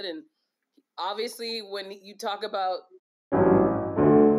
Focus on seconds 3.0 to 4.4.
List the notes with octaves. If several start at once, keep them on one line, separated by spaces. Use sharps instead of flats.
A1 G2 F#3 C#4
D2 D3 A3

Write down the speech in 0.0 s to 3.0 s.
And obviously, when you talk about